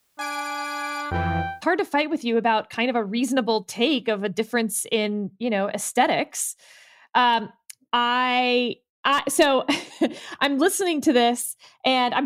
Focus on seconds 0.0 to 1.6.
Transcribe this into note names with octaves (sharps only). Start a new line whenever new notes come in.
D4 G#5 D7
F2 E3 G5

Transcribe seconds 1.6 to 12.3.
hard to fight with you about kind of a reasonable take of a difference in, you know, aesthetics. Um, I, I so I'm listening to this and I'm